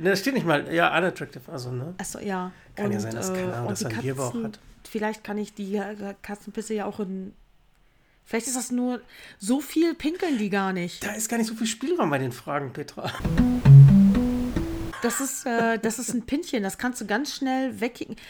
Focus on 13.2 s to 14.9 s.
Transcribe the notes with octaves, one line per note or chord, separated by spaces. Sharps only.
E3
B3
C#3
G3
B3
E4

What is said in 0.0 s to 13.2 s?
Ne, das steht nicht mal. Ja, unattractive. Also, ne? Achso, ja. Kann ja sein, dass, keine Ahnung, und dass er einen Bierbauch hat. Vielleicht kann ich die äh, Katzenpisse ja auch in. Vielleicht ist das nur. So viel pinkeln die gar nicht. Da ist gar nicht so viel Spielraum bei den Fragen, Petra.